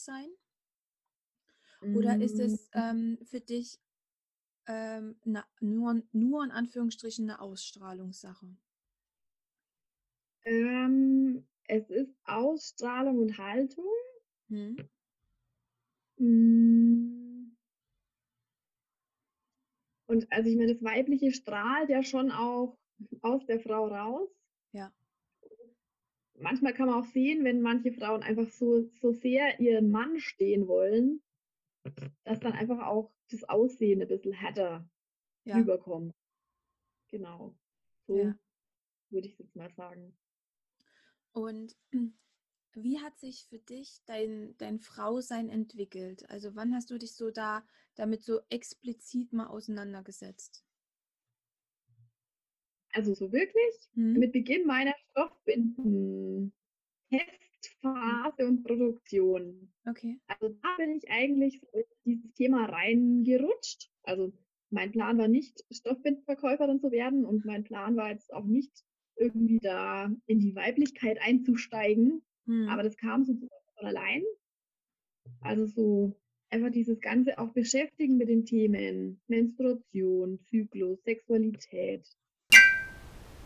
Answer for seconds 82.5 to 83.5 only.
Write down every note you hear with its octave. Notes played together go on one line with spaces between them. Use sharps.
G6 B6 C7 D7 F7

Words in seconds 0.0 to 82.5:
sein? Oder ist es mm. ähm, für dich ähm, na, nur, nur in Anführungsstrichen eine Ausstrahlungssache? Ähm, es ist Ausstrahlung und Haltung. Hm. Mm. Und also ich meine, das Weibliche strahlt ja schon auch aus der Frau raus. Ja. Manchmal kann man auch sehen, wenn manche Frauen einfach so, so sehr ihren Mann stehen wollen, dass dann einfach auch das Aussehen ein bisschen härter ja. rüberkommt. Genau. So ja. würde ich jetzt mal sagen. Und wie hat sich für dich dein, dein Frausein entwickelt? Also wann hast du dich so da damit so explizit mal auseinandergesetzt? Also so wirklich hm? mit Beginn meiner Stoffbinden Testphase und Produktion. Okay. Also da bin ich eigentlich so in dieses Thema reingerutscht. Also mein Plan war nicht, Stoffbindverkäuferin zu werden und mein Plan war jetzt auch nicht, irgendwie da in die Weiblichkeit einzusteigen. Hm. Aber das kam so von allein. Also so einfach dieses Ganze auch beschäftigen mit den Themen Menstruation, Zyklus, Sexualität.